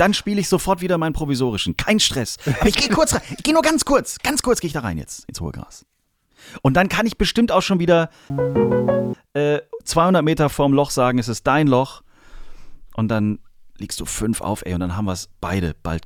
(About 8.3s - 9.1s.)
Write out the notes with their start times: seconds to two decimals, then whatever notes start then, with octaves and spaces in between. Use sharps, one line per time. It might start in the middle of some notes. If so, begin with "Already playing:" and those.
Already playing: C#3
8.38 B4
8.55 B2 G#3 A#4
8.71 B4
8.88 C#5